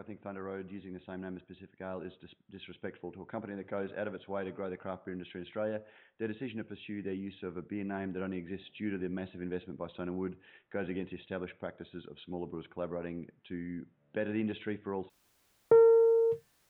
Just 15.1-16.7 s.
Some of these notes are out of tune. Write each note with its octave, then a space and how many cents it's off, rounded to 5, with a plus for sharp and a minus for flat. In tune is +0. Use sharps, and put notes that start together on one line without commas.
A#4 -35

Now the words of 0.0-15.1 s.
I think Thunder Road, using the same name as Pacific Ale, is dis- disrespectful to a company that goes out of its way to grow the craft beer industry in Australia. Their decision to pursue their use of a beer name that only exists due to the massive investment by Stone Wood goes against the established practices of smaller brewers collaborating to better the industry for all